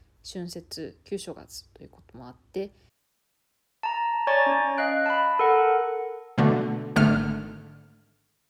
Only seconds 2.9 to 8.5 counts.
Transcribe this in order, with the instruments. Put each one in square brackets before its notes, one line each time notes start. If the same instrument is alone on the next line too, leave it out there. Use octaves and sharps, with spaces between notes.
[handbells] A5 A#5
C#5 D5 G#5 A#5 C#6 A6
C#4
D#5 F5 F#6 D7
A5 B5
A4 A#4 F#5
[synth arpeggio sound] B2 D3 A3
G#1 D3 A3 F6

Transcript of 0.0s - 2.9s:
春節旧正月ということもあって、